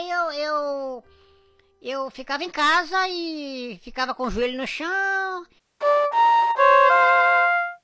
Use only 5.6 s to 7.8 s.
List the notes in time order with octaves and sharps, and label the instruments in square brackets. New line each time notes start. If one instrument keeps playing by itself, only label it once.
[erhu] D5
A#5
[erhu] C5 [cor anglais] C#5
[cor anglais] F5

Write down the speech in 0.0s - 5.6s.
eu, eu, eu ficava em casa e ficava com o joelho no chão